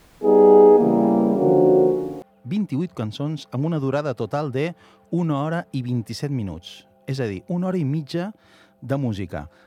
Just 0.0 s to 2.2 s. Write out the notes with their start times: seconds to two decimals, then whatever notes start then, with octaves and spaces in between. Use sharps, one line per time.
0.22 G3 B3 D#4 G#4
0.78 C#3 E3 G3 A#3
1.36 D3 F3 A#3 C#4 F#4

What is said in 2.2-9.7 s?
28 cançons amb una durada total de 1 hora i 27 minuts. És a dir, una hora i mitja de música.